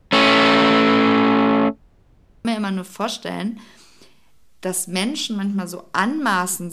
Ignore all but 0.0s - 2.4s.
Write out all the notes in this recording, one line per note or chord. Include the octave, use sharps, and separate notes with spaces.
A3 C#4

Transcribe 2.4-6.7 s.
mir immer nur vorstellen, dass Menschen manchmal so anmaßend